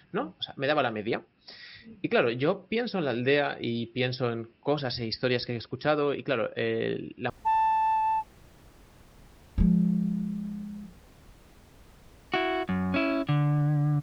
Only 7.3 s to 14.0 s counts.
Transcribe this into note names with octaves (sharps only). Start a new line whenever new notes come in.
A5
F3 G#3
E4 F#4
F#2
C#4 E4
D3